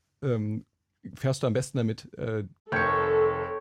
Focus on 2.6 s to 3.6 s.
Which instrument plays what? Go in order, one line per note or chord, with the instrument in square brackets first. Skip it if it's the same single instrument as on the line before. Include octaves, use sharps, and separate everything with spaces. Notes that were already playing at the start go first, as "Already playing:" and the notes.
[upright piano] F1 D#3 C#7 [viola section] A4 [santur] C#5 G5 C#6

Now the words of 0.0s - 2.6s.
ähm, fährst du am besten damit, äh,